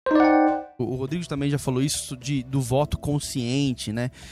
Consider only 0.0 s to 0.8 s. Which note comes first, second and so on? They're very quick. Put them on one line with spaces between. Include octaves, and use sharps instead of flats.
C5 D#4 D5 F#5 G5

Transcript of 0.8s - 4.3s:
O, Rodrigo também já falou isso de, do voto consciente, né?